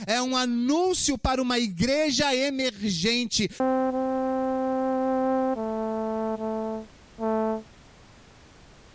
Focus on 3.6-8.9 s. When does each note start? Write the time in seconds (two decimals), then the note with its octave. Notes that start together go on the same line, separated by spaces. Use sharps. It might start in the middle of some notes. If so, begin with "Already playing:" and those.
Already playing: C4
3.92 C4
5.56 A3
6.38 A3
7.20 A3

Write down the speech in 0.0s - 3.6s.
É um anúncio para uma igreja emergente.